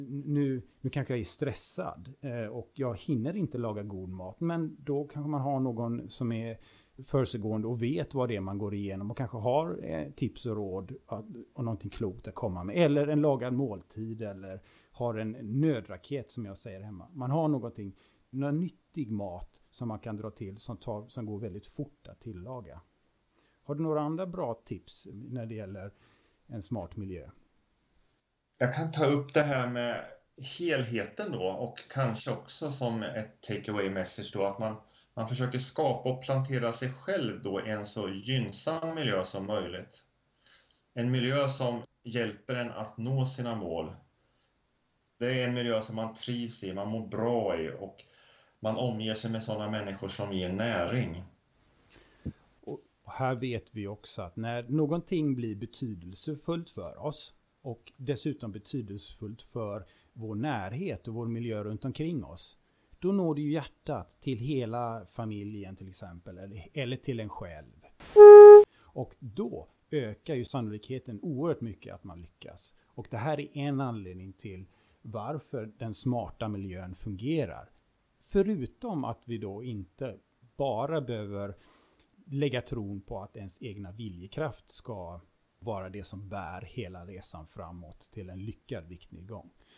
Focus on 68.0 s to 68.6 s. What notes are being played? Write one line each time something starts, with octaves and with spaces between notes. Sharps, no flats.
G#4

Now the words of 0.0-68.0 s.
nu, nu kanske jag är stressad eh, och jag hinner inte laga god mat. Men då kanske man har någon som är försiggående och vet vad det är man går igenom och kanske har eh, tips och råd och någonting klokt att komma med. Eller en lagad måltid eller har en nödraket som jag säger hemma. Man har någonting, någon nyttig mat som man kan dra till som, tar, som går väldigt fort att tillaga. Har du några andra bra tips när det gäller en smart miljö? Jag kan ta upp det här med helheten då och kanske också som ett take away message då att man, man försöker skapa och plantera sig själv då i en så gynnsam miljö som möjligt. En miljö som hjälper en att nå sina mål. Det är en miljö som man trivs i, man mår bra i och man omger sig med sådana människor som ger näring. Och här vet vi också att när någonting blir betydelsefullt för oss och dessutom betydelsefullt för vår närhet och vår miljö runt omkring oss. Då når det ju hjärtat till hela familjen till exempel, eller, eller till en själv.